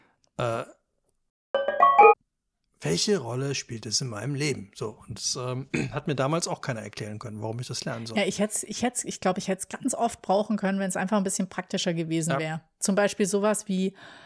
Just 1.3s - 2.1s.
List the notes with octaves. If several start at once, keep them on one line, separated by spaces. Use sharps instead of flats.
C#5
D5
F5 C#6
A4 A#4 G#5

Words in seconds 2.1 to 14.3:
welche Rolle spielt es in meinem Leben? So, und das ähm, hat mir damals auch keiner erklären können, warum ich das lernen soll. Ja, ich hätte ich hätte ich glaube, ich hätte es ganz oft brauchen können, wenn es einfach ein bisschen praktischer gewesen ja. wäre. Zum Beispiel sowas wie